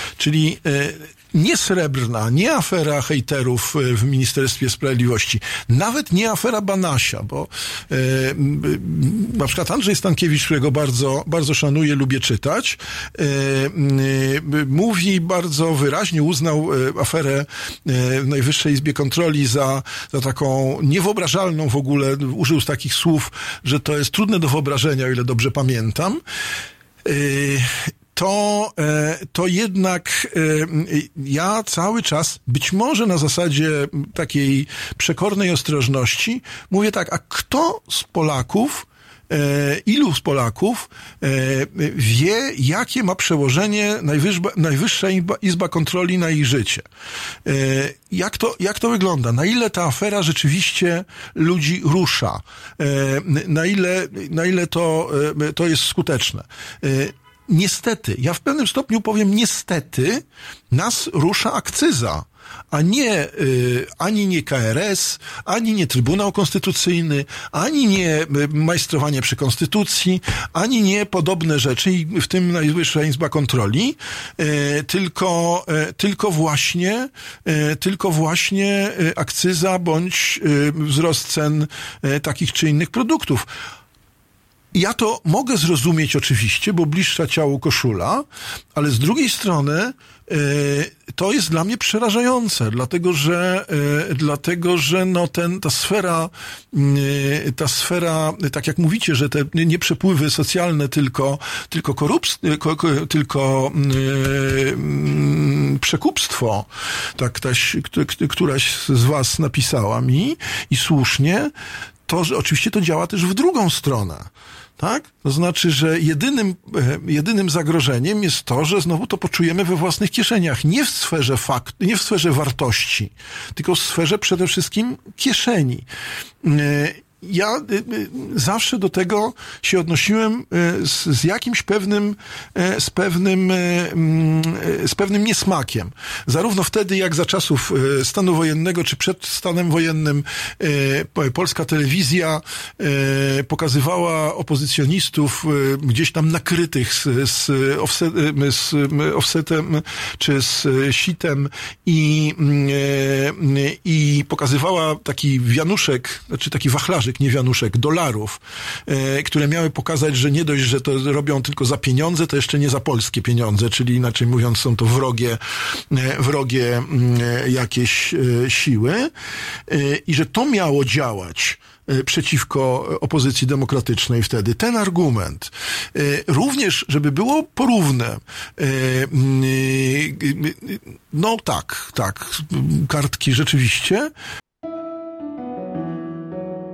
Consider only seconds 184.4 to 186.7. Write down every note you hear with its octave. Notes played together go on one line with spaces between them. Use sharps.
E4
D4
B3
F#3
E3
F#3